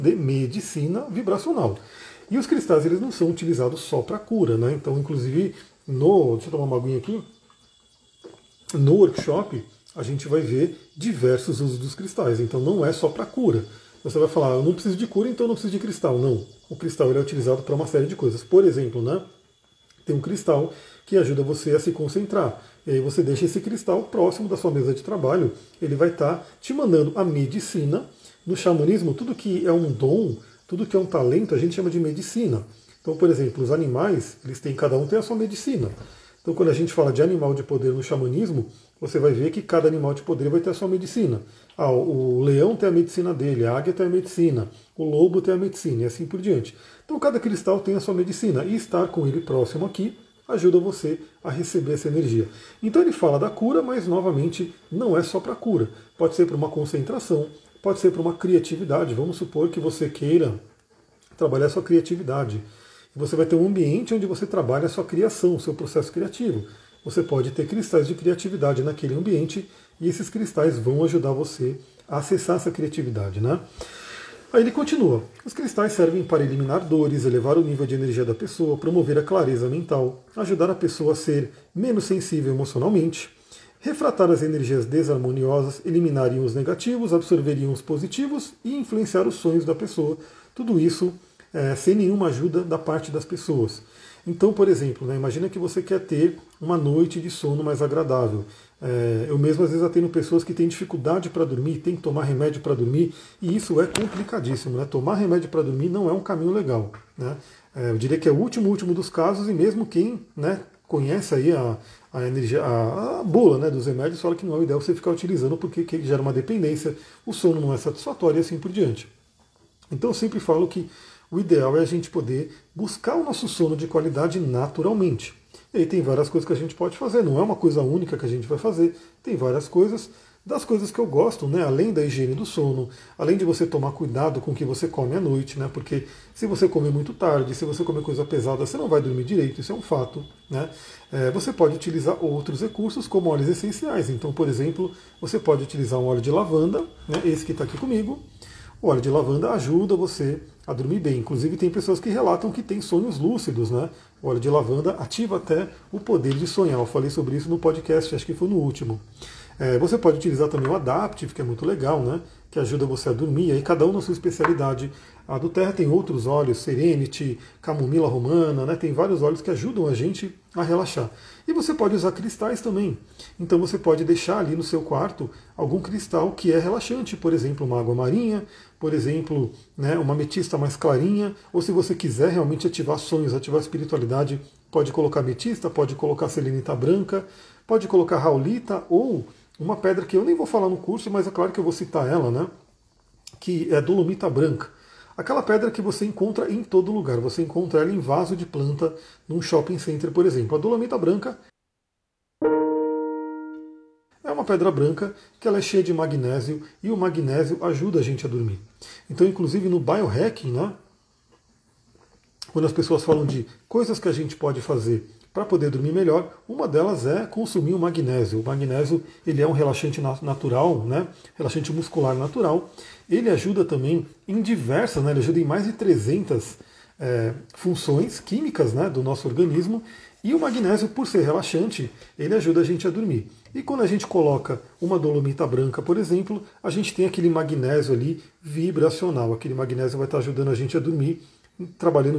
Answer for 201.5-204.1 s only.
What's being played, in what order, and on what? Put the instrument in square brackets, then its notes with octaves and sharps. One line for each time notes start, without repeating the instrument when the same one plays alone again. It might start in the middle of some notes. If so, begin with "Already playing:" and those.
[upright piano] D#4 A#4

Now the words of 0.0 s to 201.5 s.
de medicina vibracional. E os cristais eles não são utilizados só para cura, né? Então, inclusive, no. Deixa eu tomar uma aguinha aqui. No workshop, a gente vai ver diversos usos dos cristais. Então, não é só para cura. Você vai falar, eu não preciso de cura, então eu não preciso de cristal. Não. O cristal ele é utilizado para uma série de coisas. Por exemplo, né? Tem um cristal que ajuda você a se concentrar. E aí você deixa esse cristal próximo da sua mesa de trabalho, ele vai estar tá te mandando a medicina. No xamanismo, tudo que é um dom, tudo que é um talento, a gente chama de medicina. Então, por exemplo, os animais, eles têm, cada um tem a sua medicina. Então, quando a gente fala de animal de poder no xamanismo, você vai ver que cada animal de poder vai ter a sua medicina. Ah, o leão tem a medicina dele, a águia tem a medicina, o lobo tem a medicina e assim por diante. Então, cada cristal tem a sua medicina e estar com ele próximo aqui ajuda você a receber essa energia. Então ele fala da cura, mas novamente não é só para cura. Pode ser para uma concentração, pode ser para uma criatividade. Vamos supor que você queira trabalhar sua criatividade. Você vai ter um ambiente onde você trabalha a sua criação, o seu processo criativo. Você pode ter cristais de criatividade naquele ambiente e esses cristais vão ajudar você a acessar essa criatividade, né? Aí ele continua: os cristais servem para eliminar dores, elevar o nível de energia da pessoa, promover a clareza mental, ajudar a pessoa a ser menos sensível emocionalmente, refratar as energias desarmoniosas, eliminariam os negativos, absorveriam os positivos e influenciar os sonhos da pessoa. Tudo isso é, sem nenhuma ajuda da parte das pessoas. Então, por exemplo, né, imagina que você quer ter uma noite de sono mais agradável. É, eu mesmo às vezes atendo pessoas que têm dificuldade para dormir, têm que tomar remédio para dormir, e isso é complicadíssimo. Né? Tomar remédio para dormir não é um caminho legal. Né? É, eu diria que é o último, último dos casos, e mesmo quem né, conhece aí a, a energia, a, a bula né, dos remédios, fala que não é o ideal você ficar utilizando porque que gera uma dependência, o sono não é satisfatório e assim por diante. Então eu sempre falo que o ideal é a gente poder buscar o nosso sono de qualidade naturalmente. E aí tem várias coisas que a gente pode fazer, não é uma coisa única que a gente vai fazer, tem várias coisas. Das coisas que eu gosto, né, além da higiene do sono, além de você tomar cuidado com o que você come à noite, né, porque se você comer muito tarde, se você comer coisa pesada, você não vai dormir direito, isso é um fato. Né? É, você pode utilizar outros recursos, como óleos essenciais. Então, por exemplo, você pode utilizar um óleo de lavanda, né, esse que está aqui comigo. O óleo de lavanda ajuda você a dormir bem. Inclusive tem pessoas que relatam que têm sonhos lúcidos, né? O óleo de lavanda ativa até o poder de sonhar. Eu falei sobre isso no podcast, acho que foi no último. É, você pode utilizar também o Adaptive, que é muito legal, né? Que ajuda você a dormir. Aí cada um na sua especialidade. A do Terra tem outros óleos, Serenity, Camomila Romana, né? Tem vários óleos que ajudam a gente a relaxar. E você pode usar cristais também. Então você pode deixar ali no seu quarto algum cristal que é relaxante, por exemplo, uma água marinha, por exemplo, né, uma ametista mais clarinha, ou se você quiser realmente ativar sonhos, ativar espiritualidade, pode colocar ametista, pode colocar selenita branca, pode colocar raulita ou uma pedra que eu nem vou falar no curso, mas é claro que eu vou citar ela, né? Que é dolomita branca. Aquela pedra que você encontra em todo lugar. Você encontra ela em vaso de planta num shopping center, por exemplo. A dolomita branca